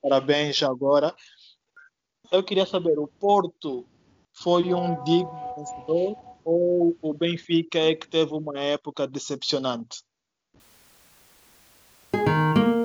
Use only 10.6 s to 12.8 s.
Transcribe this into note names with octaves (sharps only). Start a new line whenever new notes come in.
G#4
D#3
A#3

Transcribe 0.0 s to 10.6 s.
parabéns agora. Eu queria saber, o Porto foi um digno vencedor ou o Benfica é que teve uma época decepcionante?